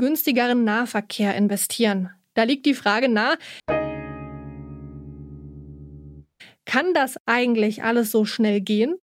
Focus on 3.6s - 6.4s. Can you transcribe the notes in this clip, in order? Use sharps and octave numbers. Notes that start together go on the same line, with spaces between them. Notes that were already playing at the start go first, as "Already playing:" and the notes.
D2 C#3 D#4 G#4 D#5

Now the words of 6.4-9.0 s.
kann das eigentlich alles so schnell gehen?